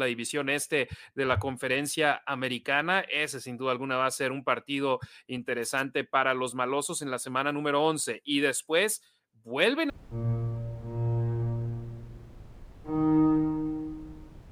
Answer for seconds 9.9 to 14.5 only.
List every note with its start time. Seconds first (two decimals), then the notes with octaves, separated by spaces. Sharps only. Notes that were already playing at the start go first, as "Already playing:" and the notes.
10.11 A#2
10.80 A#2
12.87 D#3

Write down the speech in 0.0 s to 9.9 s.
la división este de la conferencia americana. Ese sin duda alguna va a ser un partido interesante para los malosos en la semana número 11 y después vuelven